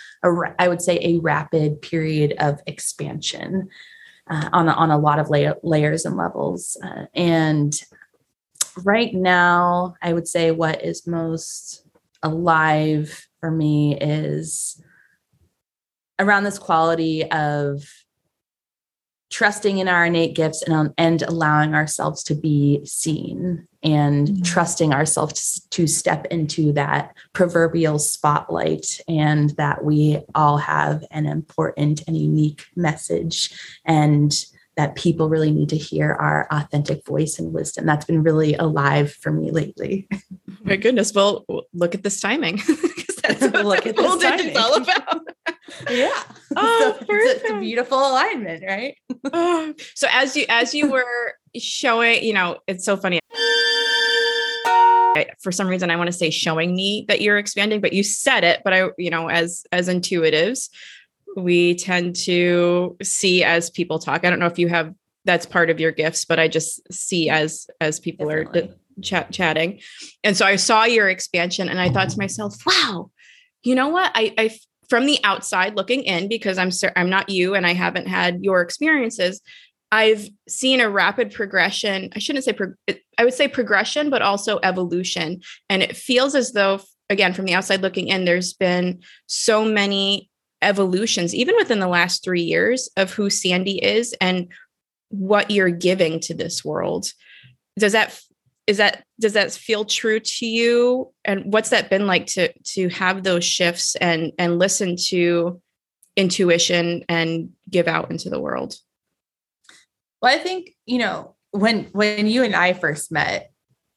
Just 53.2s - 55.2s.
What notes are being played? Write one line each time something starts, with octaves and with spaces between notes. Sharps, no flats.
A#4 G6 A6
F#4 A#4 A#5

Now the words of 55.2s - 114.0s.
I, for some reason, I want to say showing me that you're expanding, but you said it. But I, you know, as as intuitives, we tend to see as people talk. I don't know if you have that's part of your gifts, but I just see as as people Definitely. are chat chatting, and so I saw your expansion, and I thought to myself, wow. You know what? I, I from the outside looking in because I'm I'm not you and I haven't had your experiences. I've seen a rapid progression. I shouldn't say pro- I would say progression, but also evolution. And it feels as though, again, from the outside looking in, there's been so many evolutions, even within the last three years, of who Sandy is and what you're giving to this world. Does that is that does that feel true to you? And what's that been like to to have those shifts and and listen to intuition and give out into the world? Well i think you know when when you and i first met